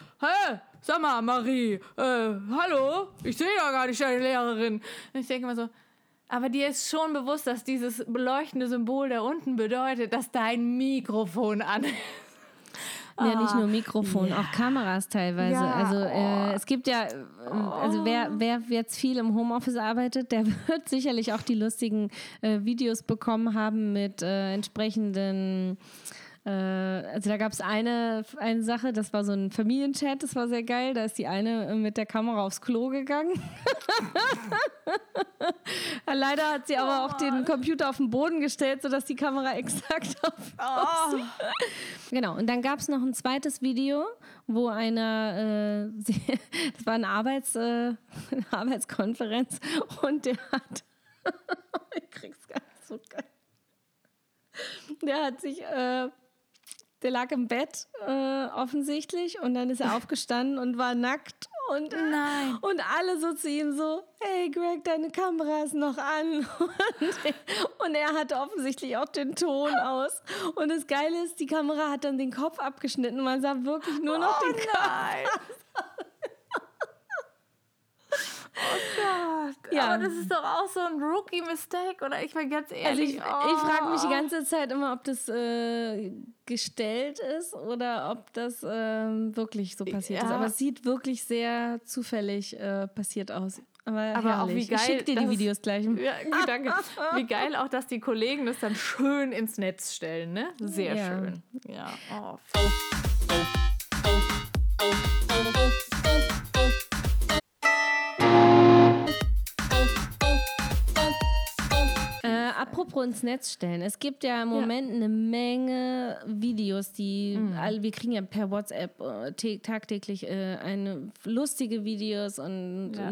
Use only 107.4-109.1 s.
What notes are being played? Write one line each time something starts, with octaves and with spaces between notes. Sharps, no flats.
D4 D#5 E5
A#2 C#3 F4 G#4 A#4 D6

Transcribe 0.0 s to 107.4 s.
hä? Sag mal, Marie, äh, hallo? Ich sehe ja gar nicht deine Lehrerin. Und ich denke immer so, aber dir ist schon bewusst, dass dieses beleuchtende Symbol da unten bedeutet, dass dein Mikrofon an ist. Ja, nicht nur Mikrofon, auch Kameras teilweise. Ja, also äh, oh. es gibt ja, äh, also wer, wer jetzt viel im Homeoffice arbeitet, der wird sicherlich auch die lustigen äh, Videos bekommen haben mit äh, entsprechenden also da gab es eine, eine Sache, das war so ein Familienchat, das war sehr geil. Da ist die eine mit der Kamera aufs Klo gegangen. Leider hat sie aber auch den Computer auf den Boden gestellt, sodass die Kamera exakt auf, sie. Genau, und dann gab es noch ein zweites Video, wo einer, äh, sie, das war eine, Arbeits, äh, eine Arbeitskonferenz und der hat, ich krieg's gar nicht so geil. Der hat sich, äh, der lag im Bett äh, offensichtlich und dann ist er aufgestanden und war nackt und, Nein. und alle so zu ihm so, hey Greg, deine Kamera ist noch an. Und, und er hatte offensichtlich auch den Ton aus. Und das Geile ist, die Kamera hat dann den Kopf abgeschnitten. Man sah wirklich nur noch Oh den Kopf. Oh Gott. Ja. Aber das ist doch auch so ein Rookie-Mistake, oder? Ich meine ganz Also ehrlich. ich, ich frage mich die oh. ganze Zeit immer, ob das äh, gestellt ist oder ob das ähm, wirklich so passiert ist. Ja. Aber es sieht wirklich sehr zufällig äh, passiert aus. Aber, Aber auch wie geil. Ich schicke dir die Videos gleich. Ja, gut, danke. Wie geil auch, dass die Kollegen das dann schön ins Netz stellen, ne? Sehr Ja. schön. Ja. Oh, Äh,